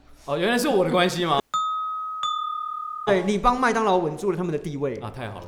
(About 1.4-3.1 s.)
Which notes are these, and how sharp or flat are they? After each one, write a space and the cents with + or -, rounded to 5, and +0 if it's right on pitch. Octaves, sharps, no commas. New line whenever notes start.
D#6 +30
D#6 -20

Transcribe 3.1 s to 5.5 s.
对你帮麦当劳稳住了他们的地位啊，太好了。